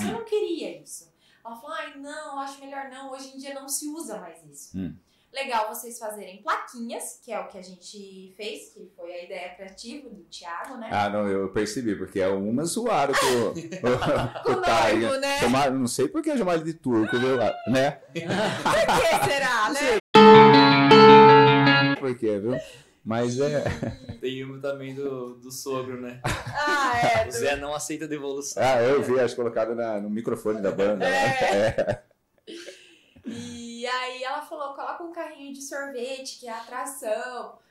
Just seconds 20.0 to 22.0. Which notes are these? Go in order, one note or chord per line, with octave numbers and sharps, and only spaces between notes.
G#3 A4
C#3
C#4
C#3
G#3 A4
C#3
C#4
C#3
C#4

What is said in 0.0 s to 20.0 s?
Eu não queria isso. Ela falou, ai, não, acho melhor não. Hoje em dia não se usa mais isso. Hum. Legal vocês fazerem plaquinhas, que é o que a gente fez, que foi a ideia criativa do Thiago, né? Ah, não, eu percebi, porque é uma zoaram com, Com o noivo, né? Chamaram, não sei por que chamaram ele de turco, viu? Né? Por que será, Não sei né?